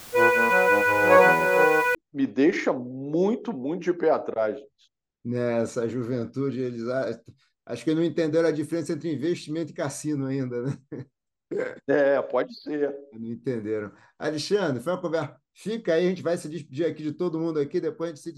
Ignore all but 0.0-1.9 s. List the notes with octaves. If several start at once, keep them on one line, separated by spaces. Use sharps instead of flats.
A#2 B4
A#2
F#3
G#2
G#2
F#3
C#5
E2 B4
F#3
D#3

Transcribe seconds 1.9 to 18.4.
me deixa muito, muito de pé atrás. Nessa juventude, eles acho que não entenderam a diferença entre investimento e cassino ainda, né? É, pode ser. Não entenderam. Alexandre, foi uma conversa. Fica aí, a gente vai se despedir aqui de todo mundo aqui, depois a gente